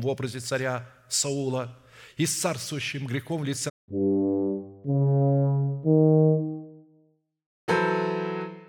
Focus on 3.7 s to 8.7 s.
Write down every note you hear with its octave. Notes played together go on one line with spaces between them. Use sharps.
G2
C#3
D#3
E3 F#3 A4 B4 C5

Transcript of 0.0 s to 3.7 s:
в образе царя Саула и с царствующим грехом в лице